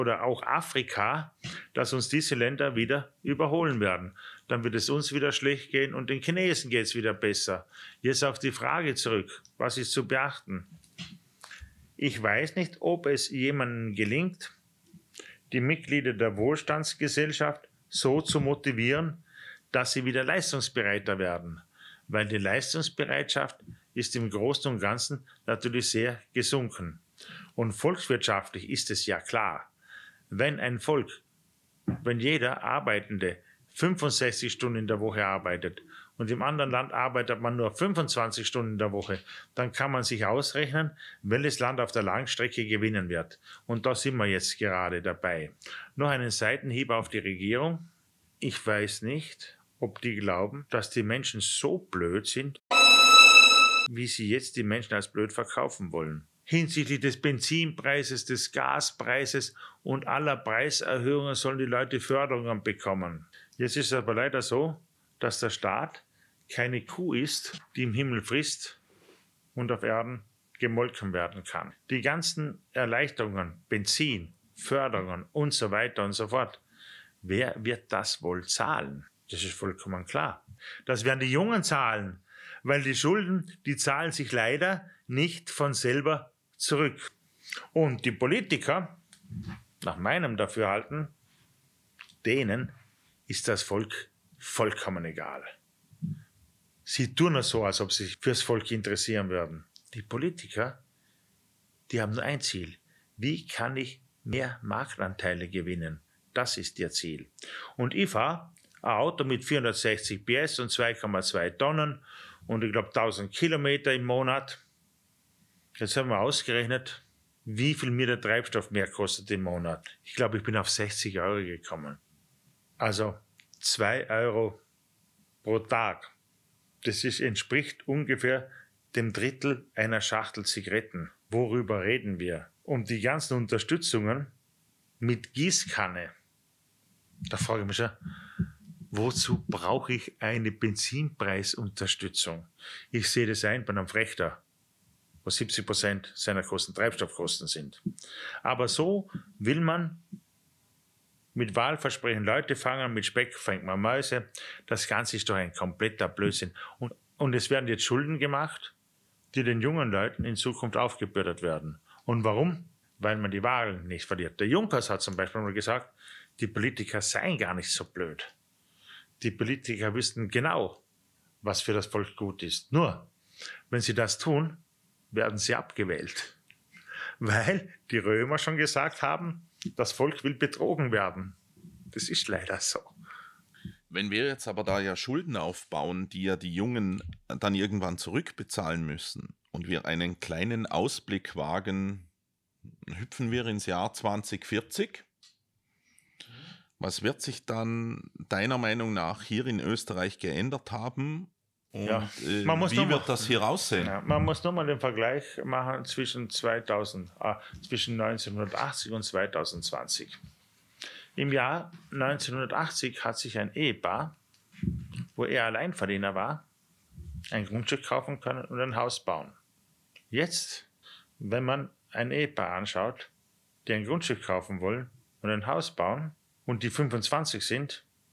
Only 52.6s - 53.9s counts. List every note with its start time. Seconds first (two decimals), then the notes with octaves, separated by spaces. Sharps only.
52.74 E6